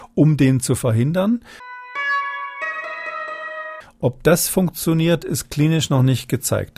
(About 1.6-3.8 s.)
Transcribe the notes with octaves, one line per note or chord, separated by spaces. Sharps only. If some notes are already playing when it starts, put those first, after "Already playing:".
Already playing: B4
C#5
D#5
E5
D#5
D#5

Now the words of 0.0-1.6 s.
um den zu verhindern.